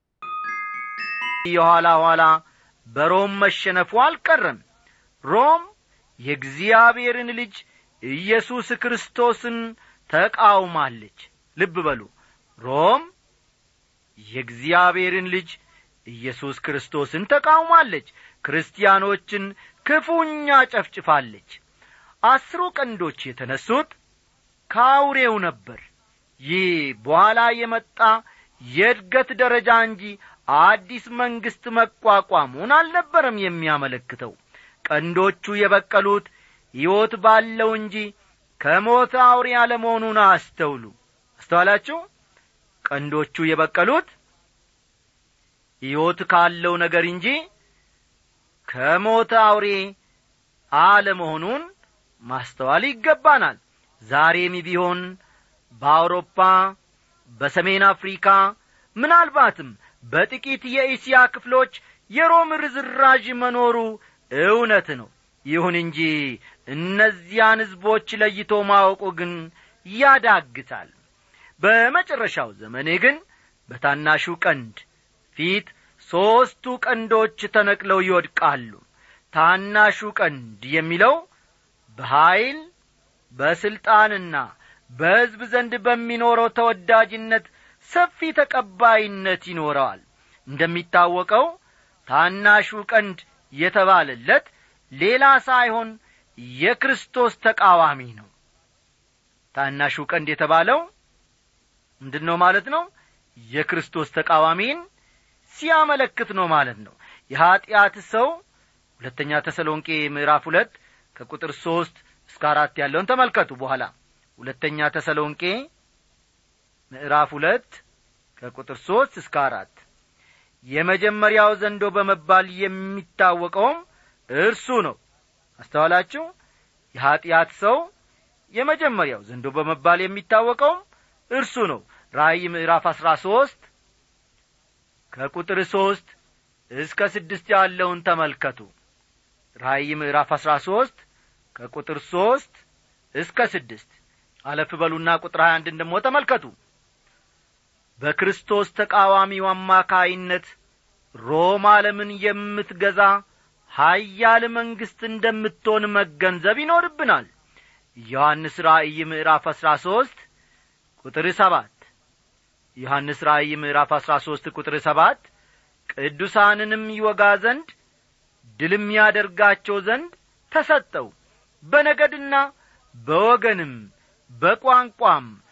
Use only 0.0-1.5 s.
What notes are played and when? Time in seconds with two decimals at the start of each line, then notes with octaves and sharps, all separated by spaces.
0.22 D#6 D#7
0.44 G#6 C7
0.74 C#7
0.98 A6 A#6 E7
1.21 B5 C7 F#7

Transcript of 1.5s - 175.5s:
የኋላ ኋላ በሮም መሸነፉ አልቀረም። ሮም የእግዚአብሔርን ልጅ ኢየሱስ ክርስቶስን ተቃውማለች። ልብ በሉ። ሮም የእግዚአብሔርን ልጅ ኢየሱስ ክርስቶስን ተቃውማለች። ክርስቲያኖችን ክፉኛ ጨፍጭፋለች። አስሩ ቀንዶች የተነሱት ከአውሬው ነበር። ይህ በኋላ የመጣ የእድገት ደረጃ እንጂ አዲስ መንግሥት መቋቋሙን አልነበረም የሚያመለክተው። ቀንዶቹ የበቀሉት ሕይወት ባለው እንጂ ከሞተ አውሬ አለመሆኑን አስተውሉ። አስተዋላችሁ? ቀንዶቹ የበቀሉት ሕይወት ካለው ነገር እንጂ ከሞተ አውሬ አለመሆኑን ማስተዋል ይገባናል። ዛሬም ቢሆን በአውሮፓ በሰሜን አፍሪካ ምናልባትም በጥቂት የእስያ ክፍሎች የሮም ርዝራዥ መኖሩ እውነት ነው። ይሁን እንጂ እነዚያን ሕዝቦች ለይቶ ማወቁ ግን ያዳግታል። በመጨረሻው ዘመኔ ግን በታናሹ ቀንድ ፊት ሦስቱ ቀንዶች ተነቅለው ይወድቃሉ። ታናሹ ቀንድ የሚለው በኀይል በሥልጣንና በሕዝብ ዘንድ በሚኖረው ተወዳጅነት ሰፊ ተቀባይነት ይኖረዋል። እንደሚታወቀው ታናሹ ቀንድ የተባለለት ሌላ ሳይሆን የክርስቶስ ተቃዋሚ ነው። ታናሹ ቀንድ የተባለው ምንድን ነው ማለት ነው? የክርስቶስ ተቃዋሚን ሲያመለክት ነው ማለት ነው። የኀጢአት ሰው ሁለተኛ ተሰሎንቄ ምዕራፍ ሁለት ከቁጥር ሦስት እስከ አራት ያለውን ተመልከቱ በኋላ። ሁለተኛ ተሰሎንቄ ምዕራፍ ሁለት ከቁጥር ሦስት እስከ አራት የመጀመሪያው ዘንዶ በመባል የሚታወቀውም እርሱ ነው አስተዋላችሁ? የኀጢአት ሰው የመጀመሪያው ዘንዶ በመባል የሚታወቀውም እርሱ ነው። ራእይ ምዕራፍ አሥራ ሦስት ከቁጥር ሦስት እስከ ስድስት ያለውን ተመልከቱ። ራእይ ምዕራፍ አሥራ ሦስት ከቁጥር ሦስት እስከ ስድስት አለፍ በሉና ቁጥር ሀያ አንድን ደሞ ተመልከቱ። በክርስቶስ ተቃዋሚው አማካይነት ሮም ዓለምን የምትገዛ ሀያል መንግሥት እንደምትሆን መገንዘብ ይኖርብናል። ዮሐንስ ራእይ ምዕራፍ አሥራ ሦስት ቁጥር ሰባት ዮሐንስ ራእይ ምዕራፍ አሥራ ሦስት ቁጥር ሰባት ቅዱሳንንም ይወጋ ዘንድ ድልም ያደርጋቸው ዘንድ ተሰጠው። በነገድና በወገንም በቋንቋም